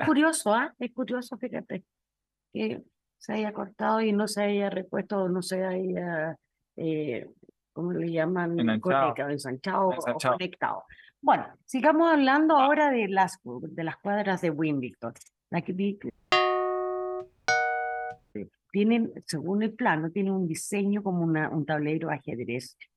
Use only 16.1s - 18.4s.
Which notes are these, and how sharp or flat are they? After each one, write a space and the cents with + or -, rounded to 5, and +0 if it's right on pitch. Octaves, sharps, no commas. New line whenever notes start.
F#4 -15 D#5 +0
A#4 +15 D#5 +0 F#5 +0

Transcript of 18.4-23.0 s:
tienen, según el plano, tienen un diseño como una, un tablero ajedrez,